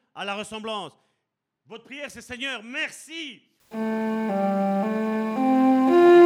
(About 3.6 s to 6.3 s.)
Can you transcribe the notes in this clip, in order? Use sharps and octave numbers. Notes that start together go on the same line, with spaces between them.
A3
G3
A3
C4
F4